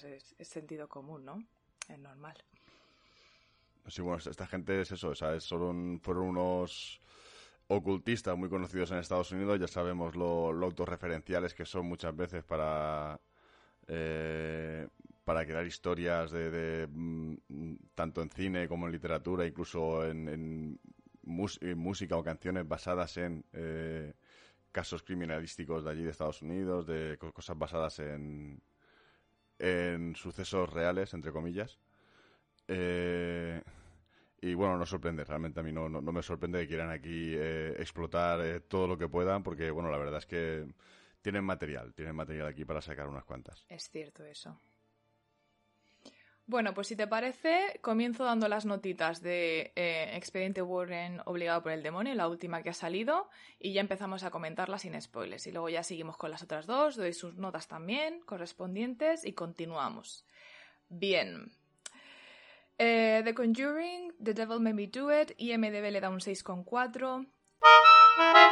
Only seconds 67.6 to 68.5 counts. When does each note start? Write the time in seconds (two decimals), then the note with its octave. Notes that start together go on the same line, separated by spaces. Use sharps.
67.64 A#4 D#5
67.84 E6
68.18 E4
68.34 F4 G#4 E5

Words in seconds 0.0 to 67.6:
Es, sentido común, ¿no? Es normal. Sí, bueno, esta gente es eso, ¿sabes? Fueron unos ocultistas muy conocidos en Estados Unidos, ya sabemos lo, lo autorreferenciales que son muchas veces para, eh, para crear historias de, mm, tanto en cine como en literatura, incluso en, música o canciones basadas en eh, casos criminalísticos de allí de Estados Unidos, de cosas basadas en, en sucesos reales, entre comillas. Eh, y bueno, no sorprende, realmente a mí no, no, me sorprende que quieran aquí eh, explotar eh, todo lo que puedan, porque bueno, la verdad es que tienen material, tienen material aquí para sacar unas cuantas. Es cierto eso. Bueno, pues si te parece, comienzo dando las notitas de eh, Expediente Warren obligado por el demonio, la última que ha salido, y ya empezamos a comentarla sin spoilers. Y luego ya seguimos con las otras dos, doy sus notas también correspondientes y continuamos. Bien. Eh, The Conjuring, The Devil Made Me Do It, IMDB le da un 6,4.